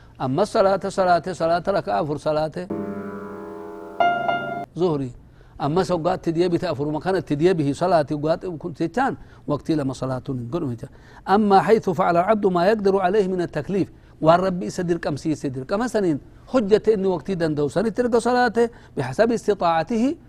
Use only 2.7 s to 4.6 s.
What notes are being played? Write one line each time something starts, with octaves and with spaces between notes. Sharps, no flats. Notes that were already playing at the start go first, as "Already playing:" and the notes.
Already playing: G2 E3 G#3
F5
F5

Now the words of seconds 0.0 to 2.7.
أما الصلاة صلاة صلاة لك أفر صلاة